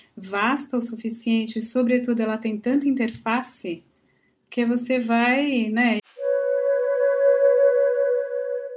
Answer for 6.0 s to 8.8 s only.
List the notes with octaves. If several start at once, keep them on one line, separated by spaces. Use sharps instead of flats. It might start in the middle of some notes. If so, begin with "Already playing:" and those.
B4 C#5